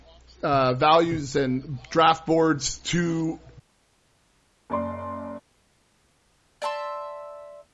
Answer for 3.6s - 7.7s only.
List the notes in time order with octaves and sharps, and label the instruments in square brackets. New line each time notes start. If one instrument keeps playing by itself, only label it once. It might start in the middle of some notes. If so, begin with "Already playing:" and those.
[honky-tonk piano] F#1 D5 C6
[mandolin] D5 E5 A5 C6